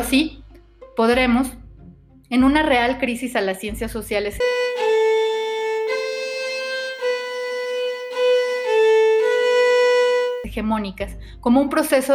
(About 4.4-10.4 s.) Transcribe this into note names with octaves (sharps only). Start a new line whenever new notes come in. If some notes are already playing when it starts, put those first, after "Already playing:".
Already playing: B4
A4
C5
B4
B4
A4
B4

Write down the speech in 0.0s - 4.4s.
así podremos en una real crisis a las ciencias sociales